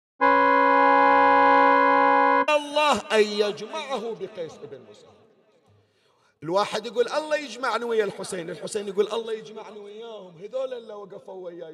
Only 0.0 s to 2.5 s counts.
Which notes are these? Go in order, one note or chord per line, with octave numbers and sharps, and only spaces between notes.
C#4 B4 G#5 C6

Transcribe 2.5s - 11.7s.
الله أن يجمعه بقيس بن مسلم الواحد يقول الله يجمعني ويا الحسين الحسين يقول الله يجمعني وياهم. هذول اللي وقفوا وياي